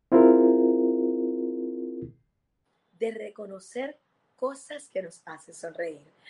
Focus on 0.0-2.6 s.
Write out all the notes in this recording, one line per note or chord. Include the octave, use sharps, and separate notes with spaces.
C4 E4 F4 G#4 A#4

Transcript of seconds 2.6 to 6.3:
de reconocer cosas que nos hacen sonreír.